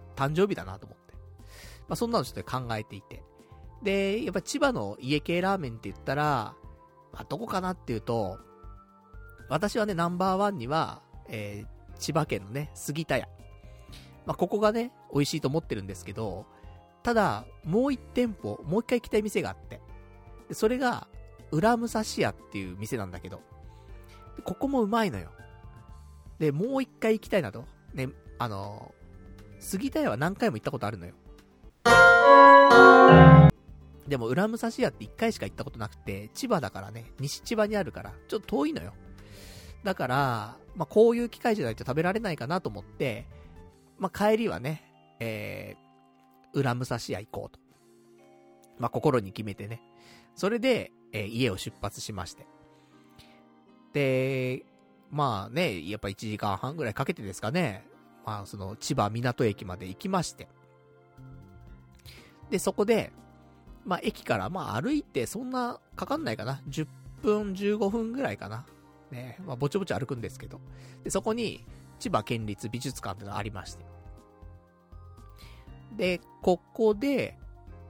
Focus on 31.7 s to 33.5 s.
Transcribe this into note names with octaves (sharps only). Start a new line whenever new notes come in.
A#3 A#4 C5
C#4 C#5 B5
A#3 C4 F#4
E2 D3 E3 G#3 F#5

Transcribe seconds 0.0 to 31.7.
誕生日だなと思って。まあ、そんなのちょっと考えていて。で、やっぱ千葉の家系ラーメンって言ったら、まあ、どこかなっていうと、私はね、ナンバーワンには、えー、千葉県のね、杉田屋。まあ、ここがね、美味しいと思ってるんですけど、ただ、もう一店舗、もう一回行きたい店があって。で、それが、裏武蔵屋っていう店なんだけど、ここもうまいのよ。で、もう一回行きたいなと。ね、あの、杉田屋は何回も行ったことあるのよ。